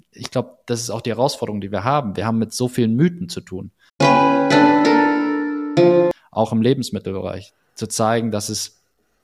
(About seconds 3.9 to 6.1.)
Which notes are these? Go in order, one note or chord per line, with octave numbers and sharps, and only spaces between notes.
C#4 B4 G5
D4 A4 B4
A4 A#4
F3